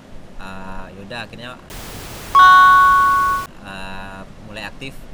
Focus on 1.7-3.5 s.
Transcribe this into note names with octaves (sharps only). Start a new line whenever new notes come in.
C#6 F#6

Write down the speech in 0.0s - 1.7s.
Eh, yaudah akhirnya